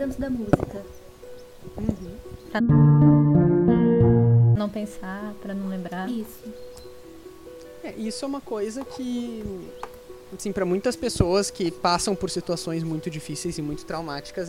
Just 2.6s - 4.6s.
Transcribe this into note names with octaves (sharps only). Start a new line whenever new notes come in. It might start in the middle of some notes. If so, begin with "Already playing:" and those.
Already playing: A#3
D3
D4
F3
A#3
A#2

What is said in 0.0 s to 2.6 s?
dentro da música. Pra